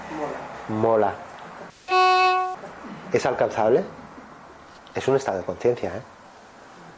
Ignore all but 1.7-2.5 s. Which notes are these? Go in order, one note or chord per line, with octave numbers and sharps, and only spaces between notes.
F#4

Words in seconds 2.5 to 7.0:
¿Es alcanzable? Es un estado de conciencia, ¿eh?